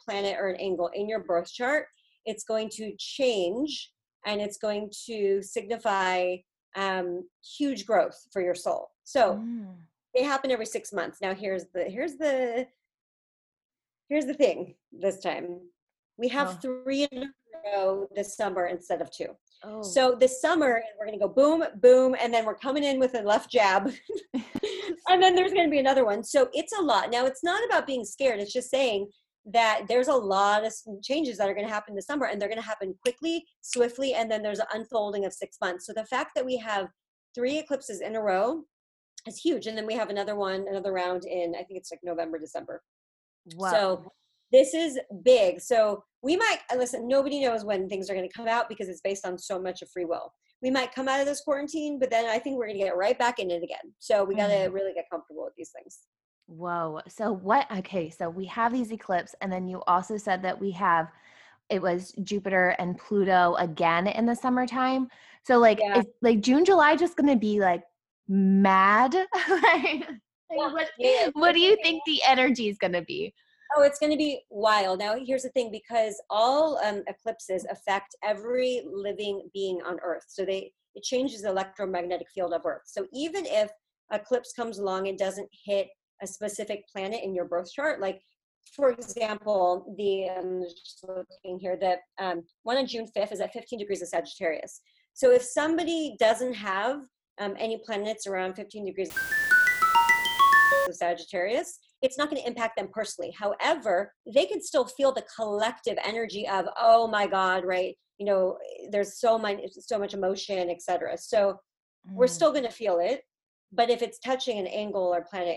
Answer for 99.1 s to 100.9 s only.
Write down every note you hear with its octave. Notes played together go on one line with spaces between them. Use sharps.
G6
A6
F#6
B6
E6
A#5
B6
G7
C#6
A6
C#5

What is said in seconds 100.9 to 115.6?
of Sagittarius, it's not going to impact them personally. However, they can still feel the collective energy of, oh my God, right? You know, there's so much, so much emotion, etc. So we're Mm, still going to feel it. But if it's touching an angle or planet